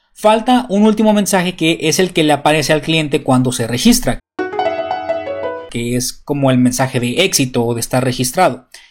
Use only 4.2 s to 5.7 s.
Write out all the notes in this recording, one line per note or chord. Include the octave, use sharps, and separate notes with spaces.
F#4
G#4
F#5
E5
E5
F#5
E5
C#5
B4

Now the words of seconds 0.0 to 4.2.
Falta un último mensaje que es el que le aparece al cliente cuando se registra,